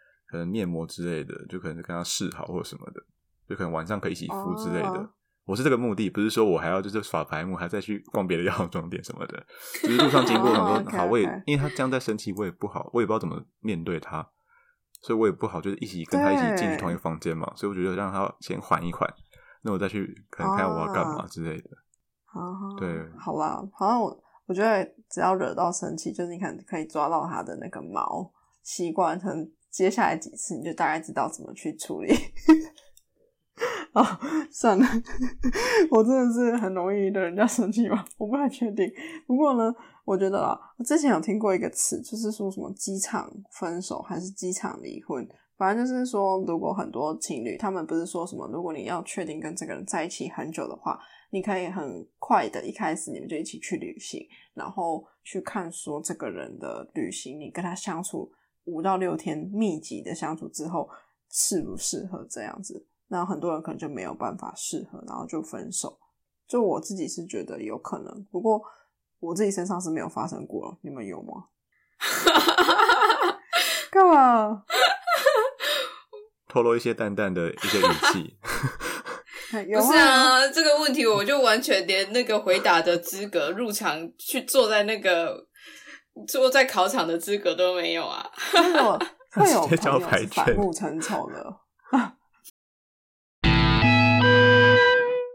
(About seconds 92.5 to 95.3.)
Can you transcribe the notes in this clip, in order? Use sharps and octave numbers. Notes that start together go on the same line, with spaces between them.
A#1 A2 C3 E3
A2 B3 E5 G#5
B4 B5 G6